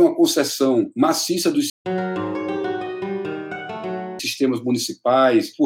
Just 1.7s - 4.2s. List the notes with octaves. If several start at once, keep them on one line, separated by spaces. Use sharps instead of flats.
F#3
A#4
G#2
C#5
G4
F#4
D#5
G3
D#3
F#5
A3
F#3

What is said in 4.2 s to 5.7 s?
sistemas municipais por